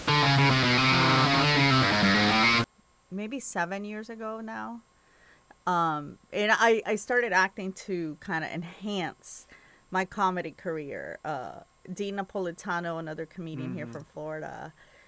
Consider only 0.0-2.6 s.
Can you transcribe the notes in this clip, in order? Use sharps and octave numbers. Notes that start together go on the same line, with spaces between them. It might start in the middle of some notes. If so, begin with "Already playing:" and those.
D3
C#3
C#3
C3
B2
C3
F3
E3
D#3
D3
C#3
D#3
D3
C#3
C3
G2
G#2
G2
G#2
A2
A#2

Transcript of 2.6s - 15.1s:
maybe seven years ago now. Um, and I, I started acting to kind of enhance my comedy career. Uh, Dean Napolitano, another comedian here from Florida,